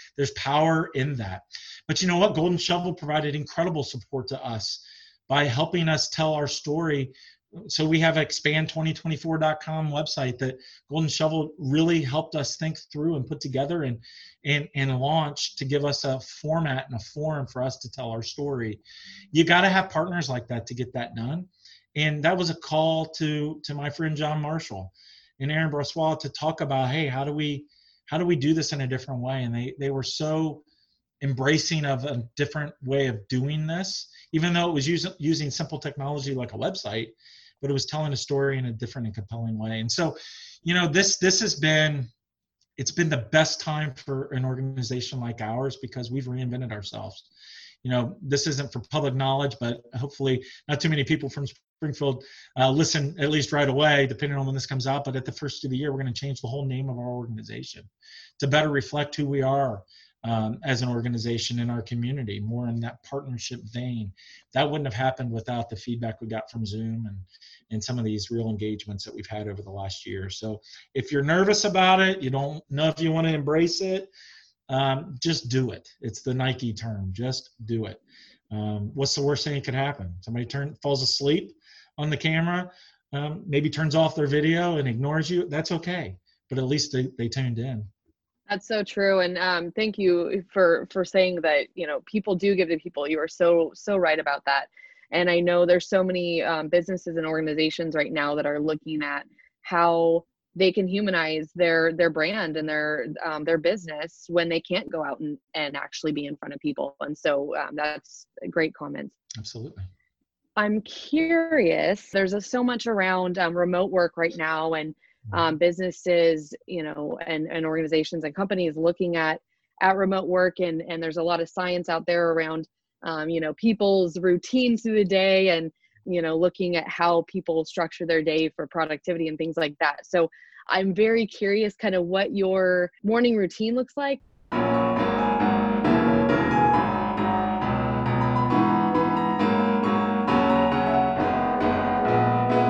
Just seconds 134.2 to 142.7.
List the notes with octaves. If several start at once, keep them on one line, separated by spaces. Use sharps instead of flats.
A#1 A#2 F#3 C#4 B5
C#6
G#1 G#2 F#3 A#3 B5
G#5
G#1 G#2 F#3 A#3 F#5
E1 D#2 C#3 E3 A#3 E5
C#5
E1 D#2 C#3 E3 A#3 A#4
G#5
G#1 G#2 F#3 B5
G#1 G#2 F#3 A#5
C#2 B2 F#3 B5
C#2 B2 F#3 A#5
B5
B5
G#2 E3 B3 C#6
G#2 E3 B3 B5
A#5
G#2 F#3 A#3 B5
G#2 F#3 A#3 C#6
D#2 C#3 F#3 C#4 B5
A#5
D#2 C#3 F#3 C#4 F#5
E5
F#5
F#1 F#2 D#3 G#3 B3
F#1 F#2 D#3 G#3 B3 F#5
A#1 A#2 G#3 B3
A#2 G#3 B3 E5